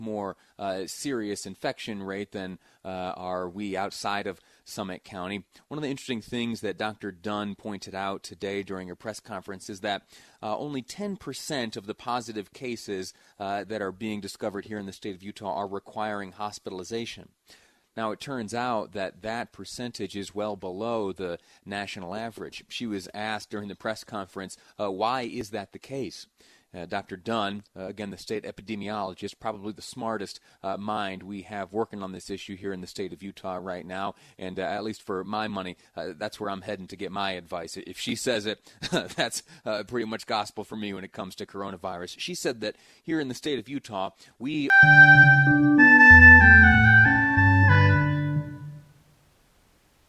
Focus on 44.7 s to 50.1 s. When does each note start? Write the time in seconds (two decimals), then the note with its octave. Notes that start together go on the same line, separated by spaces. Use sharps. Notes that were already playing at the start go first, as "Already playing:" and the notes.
Already playing: G5
44.83 D3
45.15 C#3
45.47 D4
45.78 B3 A5
45.99 A5
46.10 E2
46.20 A5
46.41 A3 G5
46.63 F#5
46.74 A2
46.84 G5
47.05 C#4 A5
47.37 G2 A5
47.69 D3 B4